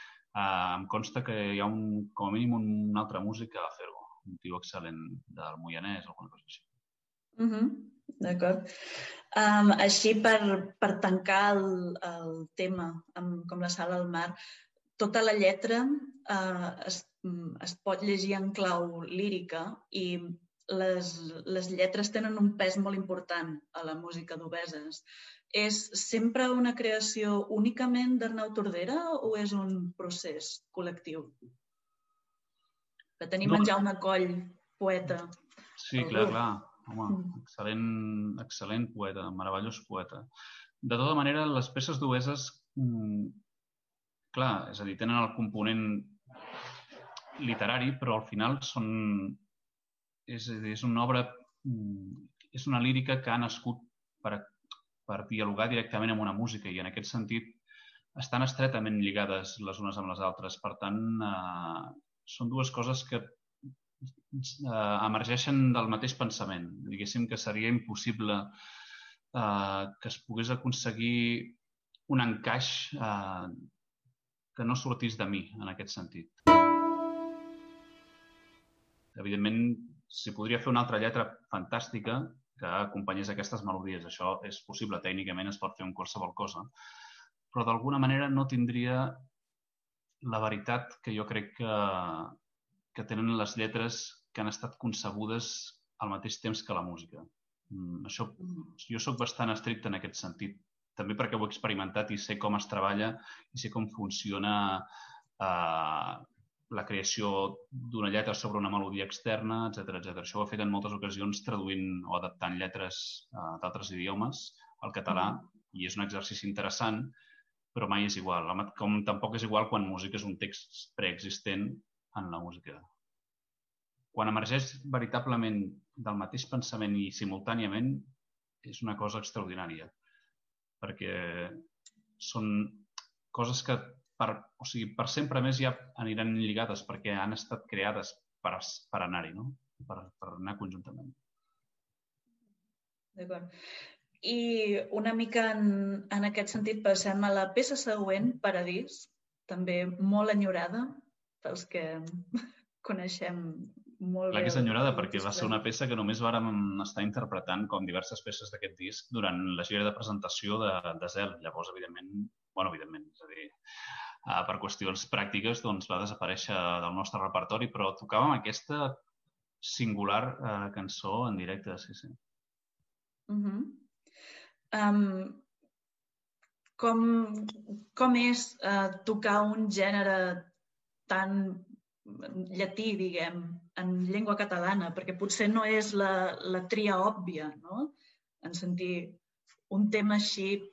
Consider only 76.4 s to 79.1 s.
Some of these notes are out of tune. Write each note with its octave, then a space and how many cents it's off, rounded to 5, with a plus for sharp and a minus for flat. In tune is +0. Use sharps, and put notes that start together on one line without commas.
E4 +0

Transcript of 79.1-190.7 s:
Evidentment, si podria fer una altra lletra fantàstica, que acompanyés aquestes melodies. Això és possible, tècnicament es pot fer amb qualsevol cosa, però d'alguna manera no tindria la veritat que jo crec que, que tenen les lletres que han estat concebudes al mateix temps que la música. Mm, això, jo sóc bastant estricte en aquest sentit, també perquè ho he experimentat i sé com es treballa i sé com funciona eh, la creació d'una lletra sobre una melodia externa, etc etc. Això ho he fet en moltes ocasions traduint o adaptant lletres uh, d'altres idiomes al català i és un exercici interessant, però mai és igual. Com tampoc és igual quan música és un text preexistent en la música quan emergeix veritablement del mateix pensament i simultàniament és una cosa extraordinària perquè són coses que per, o sigui, per sempre més ja aniran lligades perquè han estat creades per, per anar-hi, no? per, per anar conjuntament. D'acord. I una mica en, en aquest sentit passem a la peça següent, Paradís, també molt enyorada pels que coneixem molt Clar bé. que és enyorada perquè va ser una peça que només vàrem estar interpretant com diverses peces d'aquest disc durant la gira de presentació de, de Zel. Llavors, evidentment, bueno, evidentment, és a dir, uh, per qüestions pràctiques doncs, va desaparèixer del nostre repertori, però tocàvem aquesta singular uh, cançó en directe, sí, sí. Uh -huh. um, com, com és uh, tocar un gènere tan llatí, diguem, en llengua catalana, perquè potser no és la, la tria òbvia, no? En sentir un tema així